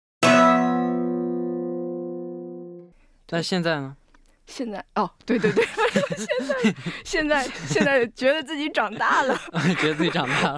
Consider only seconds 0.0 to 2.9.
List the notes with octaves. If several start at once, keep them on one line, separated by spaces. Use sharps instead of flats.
F3 B3 C#5 E5